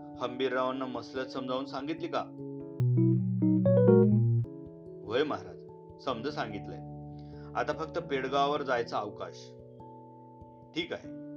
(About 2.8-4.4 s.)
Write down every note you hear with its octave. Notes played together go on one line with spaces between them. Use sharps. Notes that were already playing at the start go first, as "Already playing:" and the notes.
Already playing: B2
F#3 E4
A#2
F#3 D#4
A#2 C#5
B4
G#3 F#4 A#4
A#2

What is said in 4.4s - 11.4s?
होय महाराज समज सांगितलंय. आता फक्त पेडगावावर जायचा अवकाश. ठीक आहे